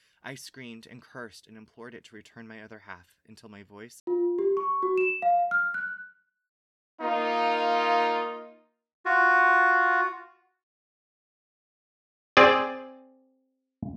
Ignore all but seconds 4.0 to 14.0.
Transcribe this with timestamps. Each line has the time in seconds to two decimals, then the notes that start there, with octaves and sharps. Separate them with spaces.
4.07 F4
4.39 G4
4.57 C#6
4.83 F#4
4.98 E7
5.22 F5
5.51 F6
5.74 F#6
7.01 A#3 D#4 F4
9.05 F4 F#4
12.37 C4 G#4 D5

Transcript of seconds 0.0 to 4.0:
I screamed and cursed and implored it to return my other half until my voice